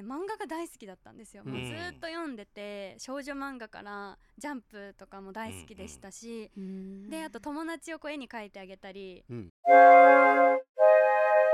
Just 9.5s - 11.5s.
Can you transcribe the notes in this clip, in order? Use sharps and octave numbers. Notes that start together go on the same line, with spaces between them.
C#4 G#4 C5 F5
C5 D#5 G#5